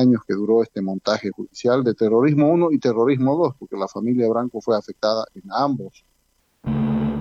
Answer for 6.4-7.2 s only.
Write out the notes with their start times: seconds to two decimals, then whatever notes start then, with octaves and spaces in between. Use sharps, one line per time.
6.66 D2 C#3 A3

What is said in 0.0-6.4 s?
años que duró este montaje judicial de terrorismo 1 y terrorismo 2, porque la familia Branco fue afectada en ambos,